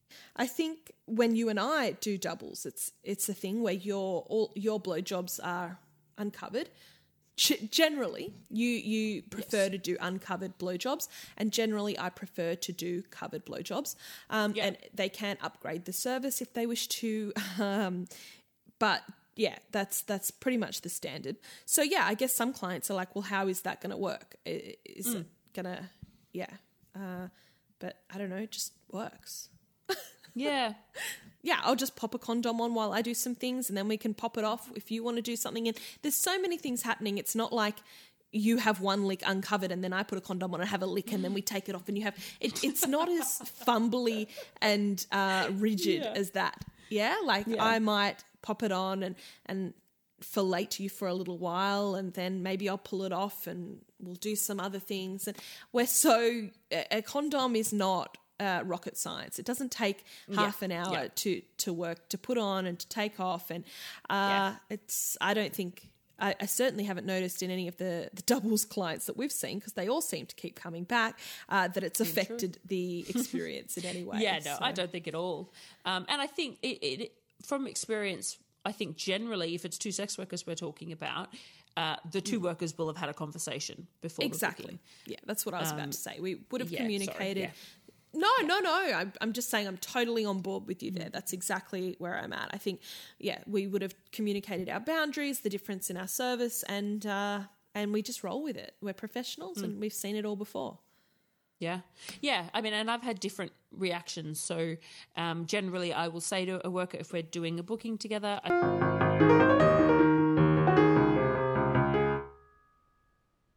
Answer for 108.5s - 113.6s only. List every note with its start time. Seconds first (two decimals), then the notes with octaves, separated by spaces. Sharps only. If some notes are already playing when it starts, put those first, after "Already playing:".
Already playing: F4
108.62 G#1
108.81 G#1
109.01 G#1
109.20 D#3 G#4
109.29 A#4
109.40 G#1 C5
109.49 C#5
109.60 D#2 D#5
109.79 D#3
109.89 A#4
109.99 D#3
110.18 D#3
110.37 D#2
110.57 D#2
110.67 F#4
110.77 D#3 G#4
110.96 C#2
111.16 C3
111.35 C3
111.55 C#2
111.75 C#2
111.94 G#4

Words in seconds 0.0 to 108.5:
I think when you and I do doubles, it's it's a thing where your all your blowjobs are uncovered. G- generally, you you prefer to do uncovered blowjobs, and generally, I prefer to do covered blowjobs. Um, Yeah. And they can upgrade the service if they wish to, um, but yeah, that's that's pretty much the standard. So yeah, I guess some clients are like, well, how is that going to work? Is it going to, yeah, uh, but I don't know, it just works Yeah. yeah, I'll just pop a condom on while I do some things and then we can pop it off if you want to do something. And there's so many things happening. It's not like you have one lick uncovered and then I put a condom on and have a lick and then we take it off and you have it, it's not as fumbly and uh, rigid as that. Yeah, like I might pop it on and and fellate you for a little while and then maybe I'll pull it off and we'll do some other things. And we're so a condom is not uh, rocket science. It doesn't take half an hour yeah. to to work to put on and to take off and Yeah. uh, it's I don't think I, I certainly haven't noticed in any of the, the doubles clients that we've seen because they all seem to keep coming back uh, that it's affected the experience in any way. Yeah, no, So- I don't think at all. Um, and I think it, it, from experience, I think generally, if it's two sex workers we're talking about, uh, the two workers will have had a conversation before. Mm. Exactly. Yeah, that's what I was about to say. We would have Um, yeah, sorry, communicated. yeah. No, no, no. I'm, I'm just saying I'm totally on board with you Mm. there. That's exactly where I'm at. I think, yeah, we would have communicated our boundaries, the difference in our service, and uh, and we just roll with it. We're professionals, Mm. and we've seen it all before. Yeah. Yeah. I mean, and I've had different reactions. So um, generally, I will say to a worker if we're doing a booking together, I